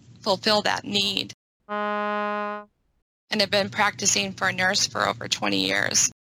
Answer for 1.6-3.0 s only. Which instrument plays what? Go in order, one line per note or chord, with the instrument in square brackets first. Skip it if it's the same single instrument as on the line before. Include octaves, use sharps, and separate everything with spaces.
[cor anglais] G#3